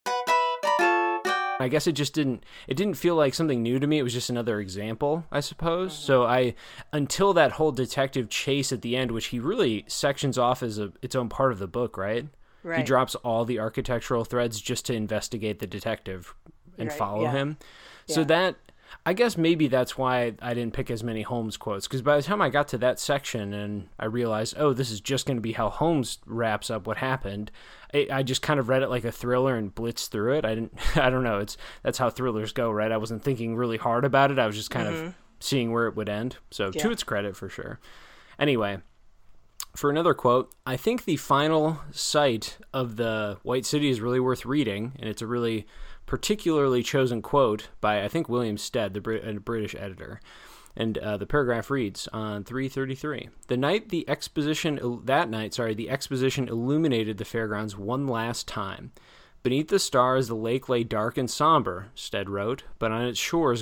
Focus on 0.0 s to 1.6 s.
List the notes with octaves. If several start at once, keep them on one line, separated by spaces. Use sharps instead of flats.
B4 F#5
B4 E5 B5
D5 A#5 B5
F4 A4 C#5
F#4 D5 G5